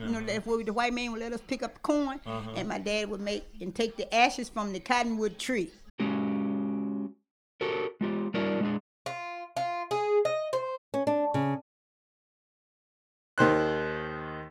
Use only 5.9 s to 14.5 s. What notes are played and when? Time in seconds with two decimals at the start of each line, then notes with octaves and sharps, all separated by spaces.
6.00 G#3 C#4 F#4 G4
7.61 F#4 G4 A4 A#4
8.01 G#3 F4 G4
8.34 G3 D4 E4 F#4 A#4 D5
8.61 G#3 D4 G#4
9.06 F4
9.57 F4
9.91 G#4
10.25 D#5
10.53 C5
10.94 C#4
11.07 D4
11.34 C#3
13.38 D#2 D#3 C5 F#6